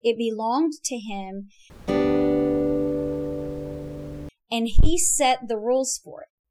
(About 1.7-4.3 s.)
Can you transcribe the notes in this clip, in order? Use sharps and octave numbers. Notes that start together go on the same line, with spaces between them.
D2 B3 D4 G4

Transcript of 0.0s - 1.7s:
It belonged to him